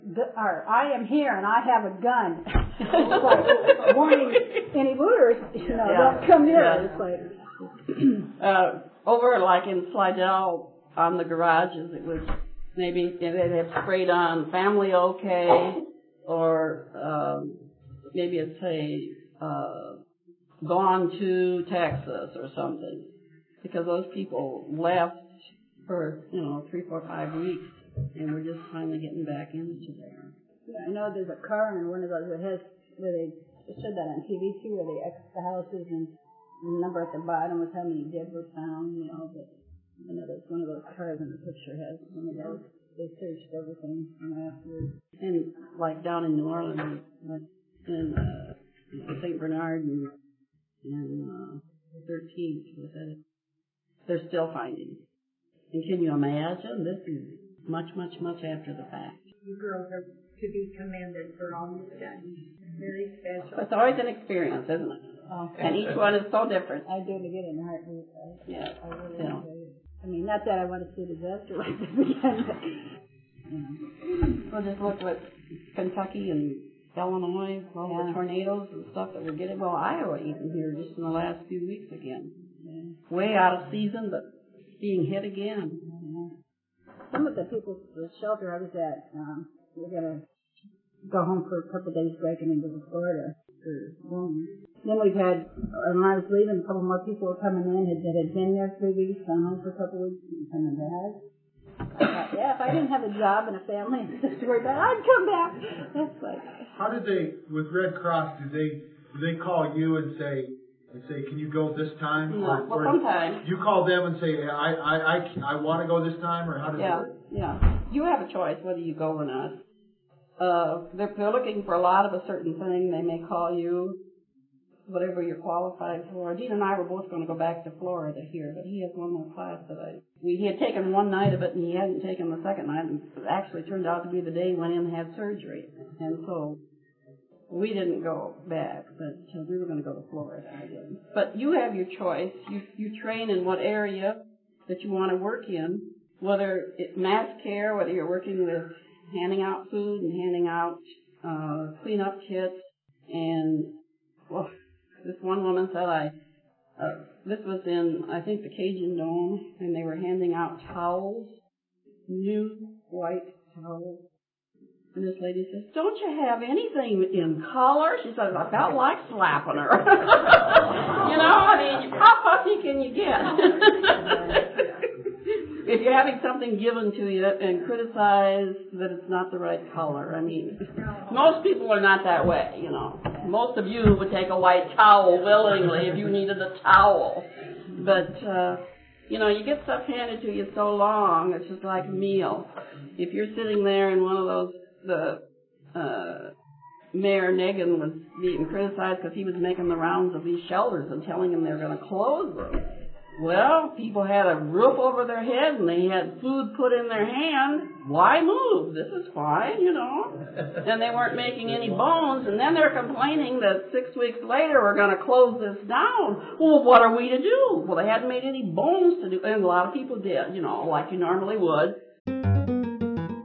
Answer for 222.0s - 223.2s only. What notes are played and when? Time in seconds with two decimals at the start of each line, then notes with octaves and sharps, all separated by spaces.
222.07 C4
222.23 G2
222.35 C#4
222.47 B3
222.63 A#3
222.81 A#3
222.97 E3
223.09 A#3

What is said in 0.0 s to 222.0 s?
gu- or I am here and I have a gun." it's like warning any looters, you know, Yeah. don't come near. Yeah. It's like, uh, over like in Slidell on the garages, it was maybe they had sprayed on family okay, or um, maybe it's a uh, gone to Texas or something, because those people left for you know three, four, five weeks, and we're just finally getting back into there. Yeah, I know there's a car in one of those that has where they showed that on TV too, where they X the houses and the number at the bottom was how many dead were found. You know, but I know there's one of those cars in the picture has one of those. They searched everything know, afterwards. and like down in New Orleans, like in uh, Saint Bernard and and uh, 13th, was it? They're still finding. And can you imagine? This is much, much, much after the fact. You girls are to be commended for all you've done. Very special. It's always an experience, isn't it? Oh, And each one is so different. I do it again in a heartbeat. I, Yeah. I really Yeah. enjoy it. I mean, not that I want to see a disaster like this again, but you know. We'll just look at Kentucky and Illinois, all the tornadoes and stuff that we're getting. Well, Iowa even here just in the last few weeks again. Way out of season, but being hit again. Some of the people, the shelter I was at, um, we're gonna go home for a couple of days break and then go to Florida for. Then we've had, when I was leaving, a couple more people were coming in that had been there three weeks, gone home for a couple of weeks, and coming back. Thought, yeah, if I didn't have a job and a family and stuff to worry about, I'd come back. That's like, How did they, with Red Cross, do they, do they call you and say, and say, can you go this time? No, Or- well, or sometimes. You call them and say, I, I, I, I want to go this time, or how does it Yeah, work? yeah. You have a choice whether you go or not. Uh, they're, they're looking for a lot of a certain thing. They may call you, whatever you're qualified for. Dean and I were both going to go back to Florida here, but he has one more class that I. We he had taken one night of it, and he hadn't taken the second night. And it actually turned out to be the day he went in and had surgery, and so we didn't go back. But uh, we were going to go to Florida. Didn't. But you have your choice. You you train in what area that you want to work in, whether it's mass care, whether you're working with handing out food and handing out uh, cleanup kits, and well, this one woman said I. Uh, this was in, I think, the Cajun Dome, and they were handing out towels, new white towels. And this lady says, "Don't you have anything in color?" She says, "I felt like slapping her." you know, I mean, how fussy can you get? if you're having something given to you and criticize that it's not the right color, I mean, most people are not that way, you know. Most of you would take a white towel willingly if you needed a towel. But, uh, you know, you get stuff handed to you so long, it's just like a meal. If you're sitting there in one of those, the, uh, Mayor Nagin was being criticized because he was making the rounds of these shelters and telling them they're going to close them. Well, people had a roof over their head and they had food put in their hand. Why move? This is fine, you know. and they weren't making any bones, and then they're complaining that six weeks later we're going to close this down. Well, what are we to do? Well, they hadn't made any bones to do, and a lot of people did, you know, like you normally would.